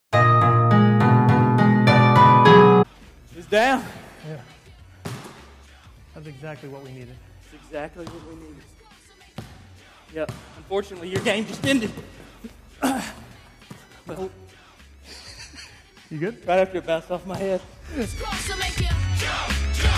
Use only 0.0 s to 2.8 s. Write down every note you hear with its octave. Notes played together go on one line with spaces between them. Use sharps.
A#2 D#5
A#2
G#3
B2
B2
G#3
B2 D5
B2 B4
F#3 G#4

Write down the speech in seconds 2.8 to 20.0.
is down. Yeah. That's exactly what we needed. That's exactly what we needed. Yep. Unfortunately, your game just ended. well, You good? right after it bounced off my head.